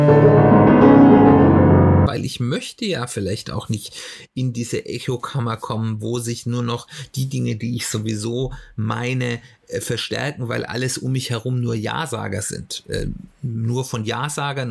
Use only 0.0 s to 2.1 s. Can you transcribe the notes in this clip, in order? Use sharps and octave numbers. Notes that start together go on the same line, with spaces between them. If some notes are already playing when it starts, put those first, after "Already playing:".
Already playing: D3
A1 A4
G#3
A1
G#2
A1 B3
G#3 C#4
A1
G#2 G#4
F#1 A4
E3
F#1
F#2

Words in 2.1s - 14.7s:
weil ich möchte ja vielleicht auch nicht in diese Echokammer kommen, wo sich nur noch die Dinge, die ich sowieso meine, verstärken, weil alles um mich herum nur Ja-Sager sind. Äh, nur von Ja-Sagern